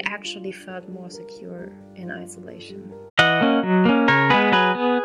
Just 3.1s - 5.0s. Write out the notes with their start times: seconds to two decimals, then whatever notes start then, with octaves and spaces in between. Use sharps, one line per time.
3.19 E3 D#5 F#5
3.41 A#3 C#4
3.63 F#3
3.85 A#3 C#4
4.08 C#3 A#4 C#5
4.30 G#3 B3 G#4 B4
4.52 F#3 G#4 B4
4.75 B3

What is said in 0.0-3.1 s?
actually felt more secure in isolation.